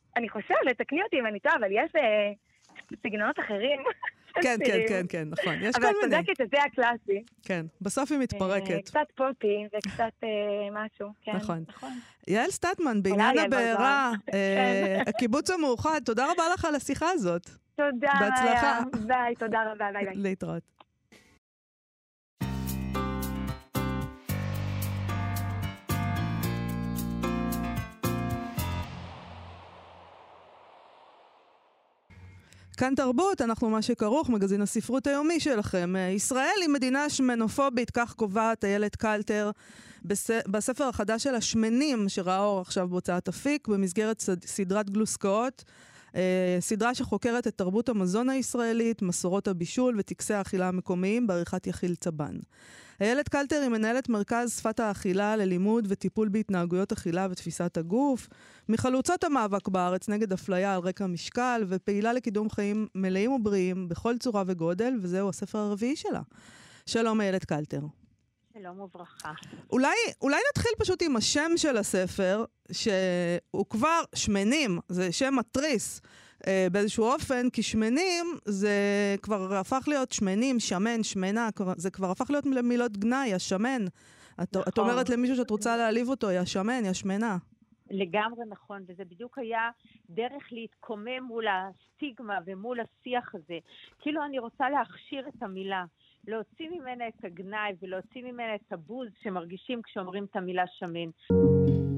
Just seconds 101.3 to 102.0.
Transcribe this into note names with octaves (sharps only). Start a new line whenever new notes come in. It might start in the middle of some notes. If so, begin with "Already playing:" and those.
Already playing: F#2 A#4
C#3
C#3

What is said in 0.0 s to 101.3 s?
אני חושבת, תקני אותי אם אני טועה, אבל יש אה, סגנונות אחרים. כן, כן, כן, כן, נכון. יש כל מיני. אבל את צודקת, זה הקלאסי. כן, בסוף היא מתפרקת. אה, קצת פופי וקצת אה, משהו, כן. נכון. נכון. יעל סטטמן, בעניין הבעירה, כן. הקיבוץ המאוחד, תודה רבה לך על השיחה הזאת. תודה. בהצלחה. ביי, תודה רבה, ביי ביי. להתראות. כאן תרבות, אנחנו מה שכרוך, מגזין הספרות היומי שלכם. אה, ישראל היא מדינה שמנופובית, כך קובעת איילת קלטר בס... בספר החדש של השמנים, שראה אור עכשיו בהוצאת אפיק, במסגרת סדרת גלוסקאות. אה, סדרה שחוקרת את תרבות המזון הישראלית, מסורות הבישול וטקסי האכילה המקומיים בעריכת יחיל צבן. איילת קלטר היא מנהלת מרכז שפת האכילה ללימוד וטיפול בהתנהגויות אכילה ותפיסת הגוף, מחלוצות המאבק בארץ נגד אפליה על רקע משקל, ופעילה לקידום חיים מלאים ובריאים בכל צורה וגודל, וזהו הספר הרביעי שלה. שלום איילת קלטר. שלום וברכה. אולי, אולי נתחיל פשוט עם השם של הספר, שהוא כבר שמנים, זה שם מתריס אה, באיזשהו אופן, כי שמנים זה כבר הפך להיות שמנים, שמן, שמנה, זה כבר הפך להיות למילות גנאי, השמן. את, נכון. את אומרת למישהו שאת רוצה להעליב אותו, יא שמן, יא שמנה. לגמרי נכון, וזה בדיוק היה דרך להתקומם מול הסטיגמה ומול השיח הזה. כאילו אני רוצה להכשיר את המילה. להוציא ממנה את הגנאי ולהוציא ממנה את הבוז שמרגישים כשאומרים את המילה שמן.